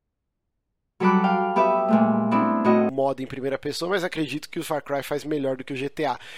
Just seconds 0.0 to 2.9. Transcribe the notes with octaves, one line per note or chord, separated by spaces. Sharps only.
F#3 G3 A4 B5 D6 F#6
F5 G5
B3 G4 B4 E5
A#2 G#3 A3
B3 C4 D4 E4
A2 F#4 D#5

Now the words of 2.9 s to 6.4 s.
modo em primeira pessoa, mas acredito que o Far Cry faz melhor do que o GTA.